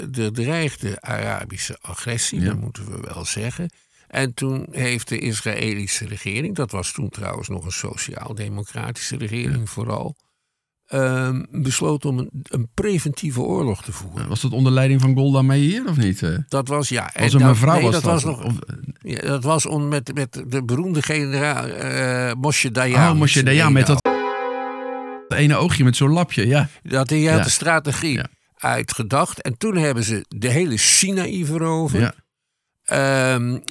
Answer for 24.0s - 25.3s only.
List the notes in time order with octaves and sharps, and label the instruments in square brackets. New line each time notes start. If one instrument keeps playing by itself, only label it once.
[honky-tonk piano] C4 G#4 B4